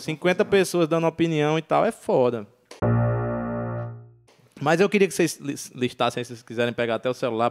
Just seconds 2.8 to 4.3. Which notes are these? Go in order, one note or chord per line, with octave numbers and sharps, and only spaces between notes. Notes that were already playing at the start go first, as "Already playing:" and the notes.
A#1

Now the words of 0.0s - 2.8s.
50 pessoas dando opinião e tal, é foda.